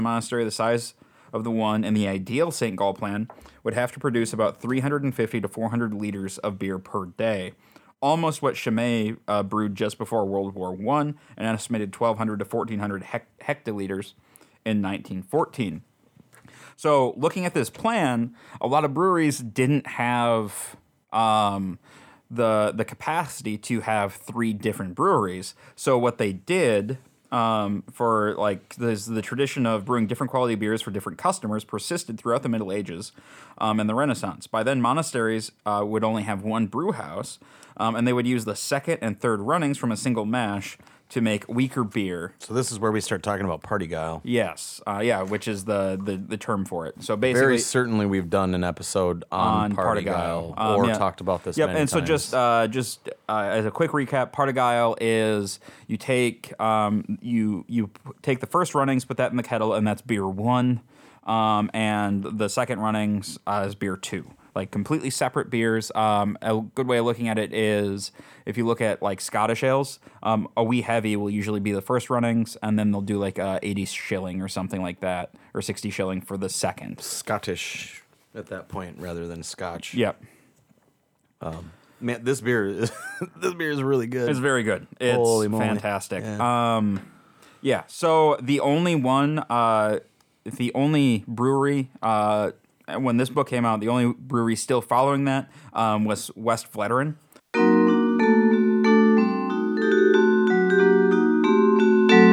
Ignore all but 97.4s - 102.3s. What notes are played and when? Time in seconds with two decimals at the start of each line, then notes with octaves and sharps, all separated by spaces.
97.54 F#3 A#3 C4 D#4 F#4 A#4
97.87 A#3 D4 F#4
98.19 A3 A#3 F#4 A4
98.51 A3 C4 F#4
98.84 A3 D4 F#4 A4
99.17 G3 C4 F#4
99.50 A3 D#4 F#4
99.77 A4
99.81 A3 D#4 F#4 G4
99.92 F#4
99.98 G4
100.14 A3 C4 F#4
100.47 F#3 C4 F#4
100.70 G4
100.79 F#3 A#3 D4 F#4
101.11 A#3 D#4 F#4
101.44 A3 C4 F#4 G4
101.76 A3 C4 F#4
102.09 F#3 A3 C4 F#4 A4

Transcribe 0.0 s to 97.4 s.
In the monastery, the size of the one in the ideal St. Gall plan, would have to produce about 350 to 400 liters of beer per day. Almost what Chimay uh, brewed just before World War I, an estimated 1,200 to 1,400 hec- hectoliters in 1914. So, looking at this plan, a lot of breweries didn't have um, the the capacity to have three different breweries. So, what they did um, for like there's the tradition of brewing different quality beers for different customers persisted throughout the Middle Ages um, and the Renaissance. By then, monasteries uh, would only have one brew house, um, and they would use the second and third runnings from a single mash to make weaker beer. So this is where we start talking about parti-gyle. Yes, uh, yeah, which is the, the the term for it. So basically, Very certainly, we've done an episode on, on party parti-gyle. guile Um, or yeah. talked about this. Yep, and so just uh, just uh, as a quick recap, Parti-gyle is you take um, you you take the first runnings, put that in the kettle, and that's beer one, um, and the second runnings uh, is beer two. Like completely separate beers. Um, a good way of looking at it is if you look at like Scottish ales, um, a wee heavy will usually be the first runnings, and then they'll do like a 80 shilling or something like that, or 60 shilling for the second. Scottish at that point rather than Scotch. Yep. man, this beer is this beer is really good. It's very good. It's Holy moly. fantastic. Yeah. Um, yeah. So the only one, uh, the only brewery, uh, when this book came out, the only brewery still following that um, was West Vleteren.